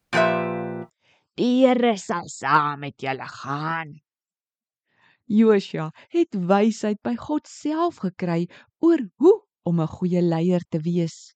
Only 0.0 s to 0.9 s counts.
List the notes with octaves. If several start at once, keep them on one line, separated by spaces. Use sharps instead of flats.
A#2 F3 G4 B4 E5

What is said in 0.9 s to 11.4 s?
Die Here sal saam met julle gaan. Joshua het wysheid by God self gekry oor hoe om 'n goeie leier te wees.